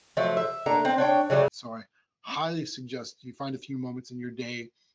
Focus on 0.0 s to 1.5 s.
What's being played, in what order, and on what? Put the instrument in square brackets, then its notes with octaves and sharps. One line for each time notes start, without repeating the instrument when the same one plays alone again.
[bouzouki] F3 F#3 A3
E5
A3 A#3 D4 A#5
C4
D4 C#5 G5
C#3 F#3 G3 A3